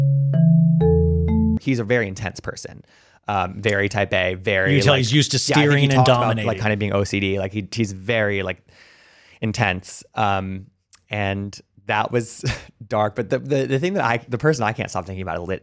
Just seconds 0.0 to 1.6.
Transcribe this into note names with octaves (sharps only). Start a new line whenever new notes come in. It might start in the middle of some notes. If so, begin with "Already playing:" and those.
Already playing: C#3
E3
E2 A4
A3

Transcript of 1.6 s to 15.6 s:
he's a very intense person. Um, very type A, very. You tell like- he's used to Yeah, I think he steering and talked about, dominating. like kind of being OCD. Like he he's very like intense. Um, and that was dark. But the, the the thing that I the person I can't stop thinking about is